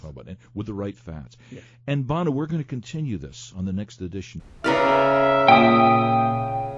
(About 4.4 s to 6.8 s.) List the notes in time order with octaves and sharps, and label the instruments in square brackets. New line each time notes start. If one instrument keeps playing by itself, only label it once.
[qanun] C#3 B4 D5 [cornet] E5 [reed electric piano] A#5 F6
[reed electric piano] A#2 [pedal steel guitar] G5 D#6